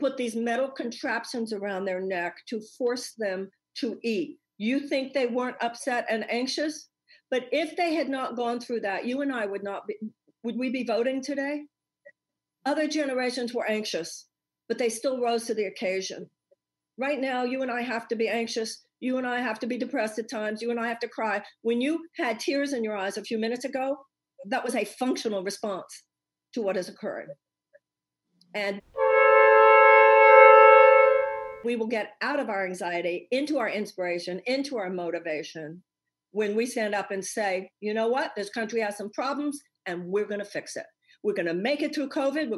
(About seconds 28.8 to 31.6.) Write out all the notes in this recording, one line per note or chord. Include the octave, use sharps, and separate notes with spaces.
A4 C5 C#5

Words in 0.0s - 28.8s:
put these metal contraptions around their neck to force them to eat. You think they weren't upset and anxious? But if they had not gone through that, you and I would not be, would we be voting today? Other generations were anxious, but they still rose to the occasion. Right now, you and I have to be anxious you and I have to be depressed at times. You and I have to cry. When you had tears in your eyes a few minutes ago, that was a functional response to what is occurring. And